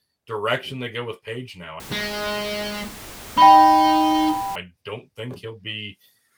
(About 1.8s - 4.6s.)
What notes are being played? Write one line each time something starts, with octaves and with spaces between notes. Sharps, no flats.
G#3
D#4 G5 B5